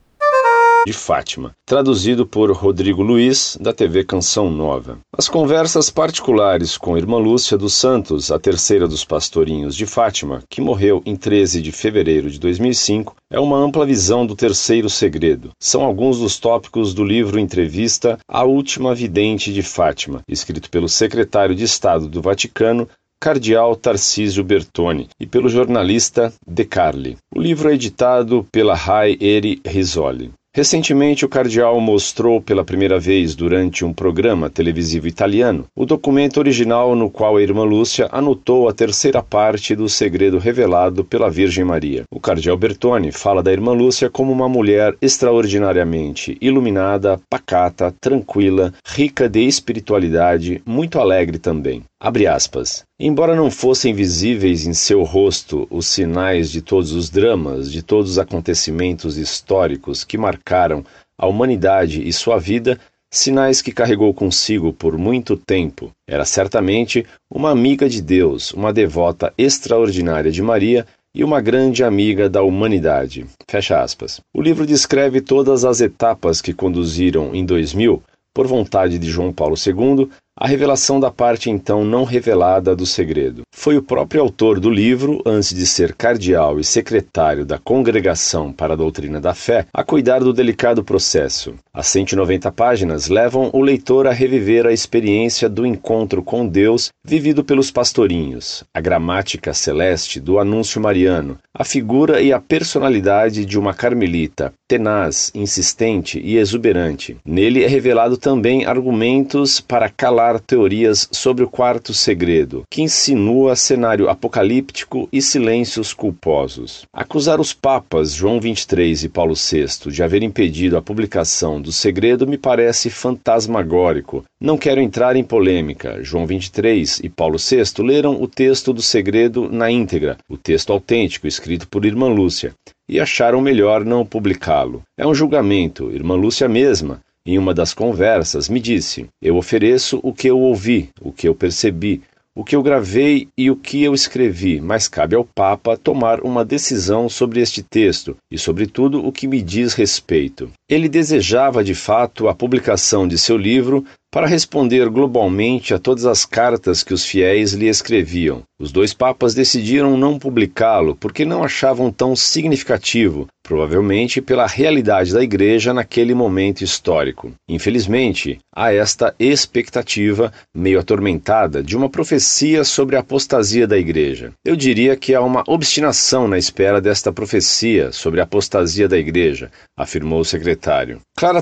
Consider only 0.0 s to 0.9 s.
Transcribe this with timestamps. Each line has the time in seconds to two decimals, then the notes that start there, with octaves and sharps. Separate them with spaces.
0.21 D5
0.32 C5
0.44 A#4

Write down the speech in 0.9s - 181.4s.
de Fátima, traduzido por Rodrigo Luiz, da TV Canção Nova. As conversas particulares com Irmã Lúcia dos Santos, a terceira dos pastorinhos de Fátima, que morreu em 13 de fevereiro de 2005, é uma ampla visão do Terceiro Segredo. São alguns dos tópicos do livro Entrevista A Última Vidente de Fátima, escrito pelo secretário de Estado do Vaticano, Cardeal Tarcísio Bertoni, e pelo jornalista De Carli. O livro é editado pela Rai Eri Risoli. Recentemente, o cardeal mostrou pela primeira vez durante um programa televisivo italiano o documento original no qual a irmã Lúcia anotou a terceira parte do segredo revelado pela Virgem Maria. O cardeal Bertoni fala da irmã Lúcia como uma mulher extraordinariamente iluminada, pacata, tranquila, rica de espiritualidade, muito alegre também. Abre aspas. Embora não fossem visíveis em seu rosto os sinais de todos os dramas, de todos os acontecimentos históricos que marcaram a humanidade e sua vida, sinais que carregou consigo por muito tempo, era certamente uma amiga de Deus, uma devota extraordinária de Maria e uma grande amiga da humanidade. Fecha aspas. O livro descreve todas as etapas que conduziram em 2000, por vontade de João Paulo II, a revelação da parte então não revelada do segredo. Foi o próprio autor do livro, antes de ser cardeal e secretário da Congregação para a Doutrina da Fé, a cuidar do delicado processo. As 190 páginas levam o leitor a reviver a experiência do encontro com Deus vivido pelos pastorinhos, a gramática celeste do anúncio mariano, a figura e a personalidade de uma carmelita, tenaz, insistente e exuberante. Nele é revelado também argumentos para calar teorias sobre o quarto segredo, que insinua cenário apocalíptico e silêncios culposos. Acusar os papas João XXIII e Paulo VI de haver impedido a publicação do segredo me parece fantasmagórico. Não quero entrar em polêmica. João XXIII e Paulo VI leram o texto do segredo na íntegra, o texto autêntico escrito por Irmã Lúcia, e acharam melhor não publicá-lo. É um julgamento, Irmã Lúcia mesma em uma das conversas, me disse: Eu ofereço o que eu ouvi, o que eu percebi, o que eu gravei e o que eu escrevi, mas cabe ao Papa tomar uma decisão sobre este texto e, sobretudo, o que me diz respeito. Ele desejava de fato a publicação de seu livro para responder globalmente a todas as cartas que os fiéis lhe escreviam. Os dois papas decidiram não publicá-lo porque não achavam tão significativo, provavelmente pela realidade da Igreja naquele momento histórico. Infelizmente, há esta expectativa, meio atormentada, de uma profecia sobre a apostasia da Igreja. Eu diria que há uma obstinação na espera desta profecia sobre a apostasia da Igreja, afirmou o secretário. Clara